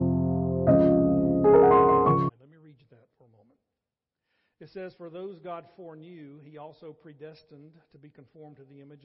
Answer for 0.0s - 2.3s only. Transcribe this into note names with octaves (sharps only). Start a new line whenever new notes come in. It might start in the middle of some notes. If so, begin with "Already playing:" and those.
Already playing: F2 C3 F3
C#2 C#3 F3 D#5
G#4
A#4
F#5
C6
C6
C#3 F3 C#6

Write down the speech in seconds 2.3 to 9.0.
Let me read you that for a moment. It says, For those God foreknew, He also predestined to be conformed to the image